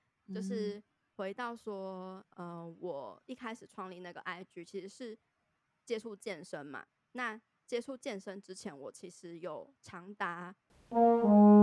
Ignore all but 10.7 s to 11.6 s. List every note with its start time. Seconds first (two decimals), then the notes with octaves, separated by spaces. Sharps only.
10.92 A#3
11.24 G#3